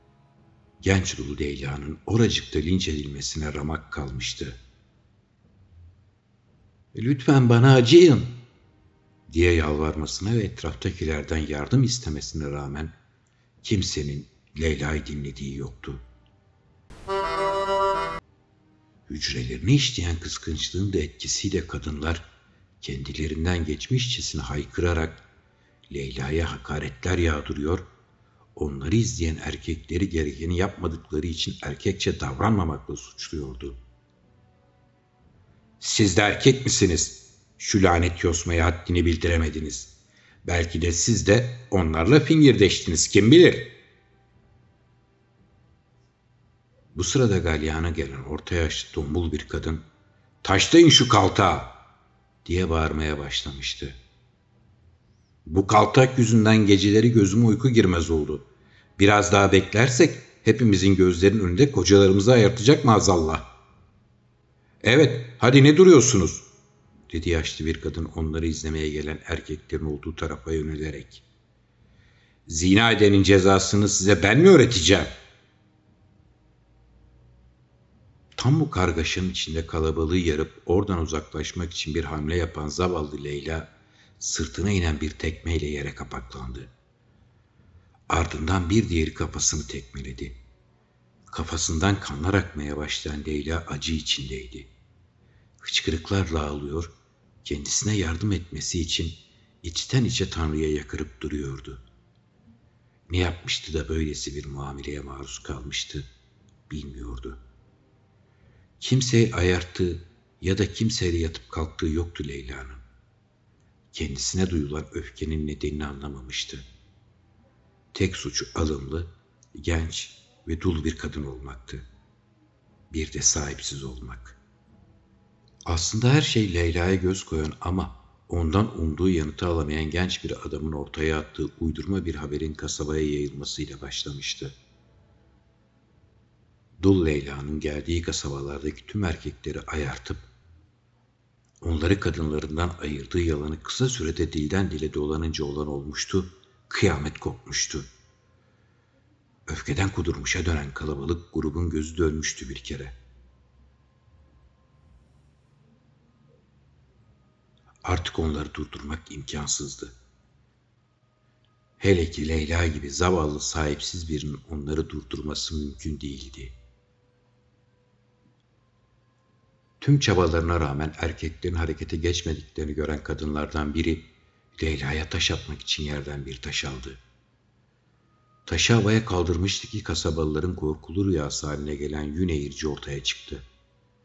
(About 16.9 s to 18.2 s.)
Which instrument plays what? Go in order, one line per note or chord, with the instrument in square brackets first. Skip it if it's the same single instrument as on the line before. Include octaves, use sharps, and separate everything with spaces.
[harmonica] G3
E3
G3
G3
G3
G3
E3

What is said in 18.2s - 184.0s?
Hücrelerini işleyen kıskançlığın da etkisiyle kadınlar kendilerinden geçmişçesine haykırarak Leyla'ya hakaretler yağdırıyor, onları izleyen erkekleri gerekeni yapmadıkları için erkekçe davranmamakla suçluyordu. Siz de erkek misiniz? Şu lanet yosmaya haddini bildiremediniz. Belki de siz de onlarla fingirdeştiniz kim bilir. Bu sırada galyana gelen orta yaşlı tombul bir kadın taşlayın şu kaltağı diye bağırmaya başlamıştı. Bu kaltak yüzünden geceleri gözüme uyku girmez oldu. Biraz daha beklersek hepimizin gözlerinin önünde kocalarımızı ayartacak maazallah. Evet, hadi ne duruyorsunuz? dedi yaşlı bir kadın onları izlemeye gelen erkeklerin olduğu tarafa yönelerek. Zina edenin cezasını size ben mi öğreteceğim? Tam bu kargaşanın içinde kalabalığı yarıp oradan uzaklaşmak için bir hamle yapan zavallı Leyla sırtına inen bir tekmeyle yere kapaklandı. Ardından bir diğeri kafasını tekmeledi. Kafasından kanlar akmaya başlayan Leyla acı içindeydi. Hıçkırıklarla ağlıyor, kendisine yardım etmesi için içten içe Tanrı'ya yakırıp duruyordu. Ne yapmıştı da böylesi bir muameleye maruz kalmıştı bilmiyordu. Kimseye ayarttığı ya da kimseyle yatıp kalktığı yoktu Leyla'nın. Kendisine duyulan öfkenin nedenini anlamamıştı. Tek suçu alımlı, genç ve dul bir kadın olmaktı. Bir de sahipsiz olmak. Aslında her şey Leyla'ya göz koyan ama ondan umduğu yanıtı alamayan genç bir adamın ortaya attığı uydurma bir haberin kasabaya yayılmasıyla başlamıştı. Dul Leyla'nın geldiği kasabalardaki tüm erkekleri ayartıp onları kadınlarından ayırdığı yalanı kısa sürede dilden dile dolanınca olan olmuştu, kıyamet kopmuştu. Öfkeden kudurmuşa dönen kalabalık grubun gözü dönmüştü bir kere. Artık onları durdurmak imkansızdı. Hele ki Leyla gibi zavallı sahipsiz birinin onları durdurması mümkün değildi. Tüm çabalarına rağmen erkeklerin harekete geçmediklerini gören kadınlardan biri Leyla'ya taş atmak için yerden bir taş aldı. Taşı havaya kaldırmıştı ki kasabalıların korkulu rüyası haline gelen yün eğirici ortaya çıktı.